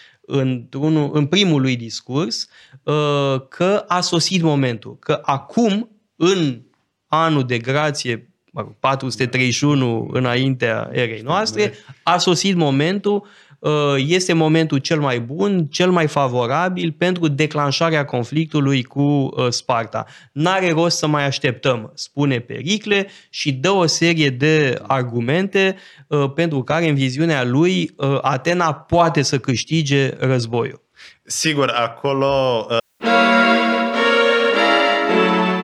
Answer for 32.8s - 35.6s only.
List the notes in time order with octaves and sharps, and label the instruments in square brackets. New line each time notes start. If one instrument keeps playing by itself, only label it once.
[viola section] G3 A#3 E4 B4 C#5 F5
A#3 C4 A#4 C#5 D5
G#3 C#4 E4 D5 F5 A#5
F#3 A3 E4 A5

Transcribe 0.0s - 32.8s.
într-un, în primul lui discurs uh, că a sosit momentul, că acum, în anul de grație 431 înaintea erei noastre, a sosit momentul Uh, este momentul cel mai bun, cel mai favorabil pentru declanșarea conflictului cu uh, Sparta. N-are rost să mai așteptăm, spune Pericle și dă o serie de argumente uh, pentru care, în viziunea lui, Atena poate să câștige războiul. Sigur, acolo